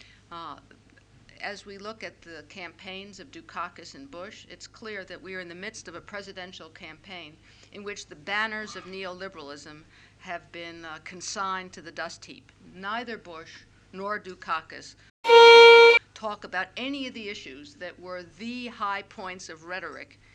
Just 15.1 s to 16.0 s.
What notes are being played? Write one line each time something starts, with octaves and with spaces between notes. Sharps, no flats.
A#4